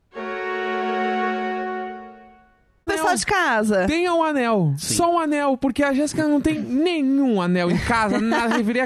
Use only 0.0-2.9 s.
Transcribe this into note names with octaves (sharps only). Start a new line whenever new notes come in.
A3 F#4 A#4 C#5